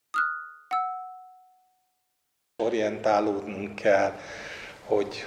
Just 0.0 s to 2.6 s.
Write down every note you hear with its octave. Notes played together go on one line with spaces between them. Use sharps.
D#6 F6 F#6
F#5 E6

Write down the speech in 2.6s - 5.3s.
orientálódnunk kell, hogy,